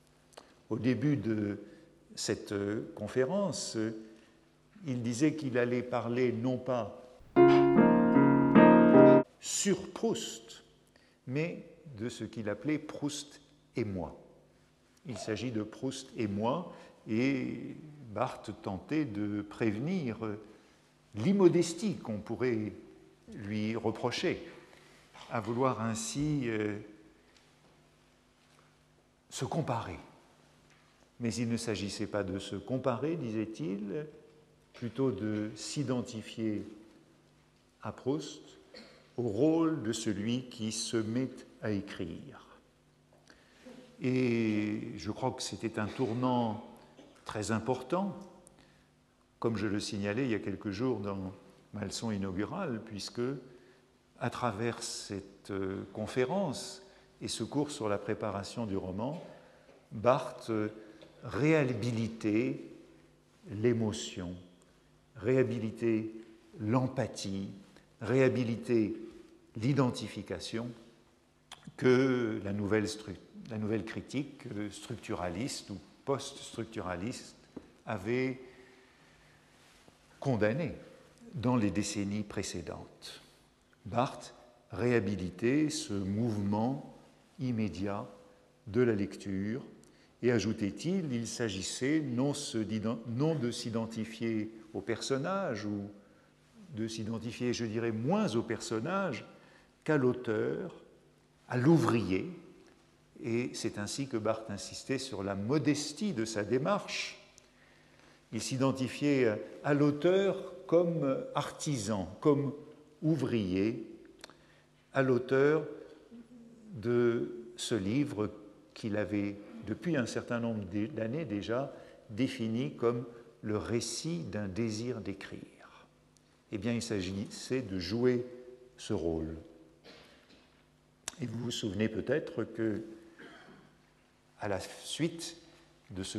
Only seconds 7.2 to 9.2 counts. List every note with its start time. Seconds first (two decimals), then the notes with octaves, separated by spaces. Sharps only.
7.36 C#3 F4
7.76 F3 A#3 D#4
8.15 C#3
8.55 F3 A#3 D#4
8.93 C#3 D#4 G4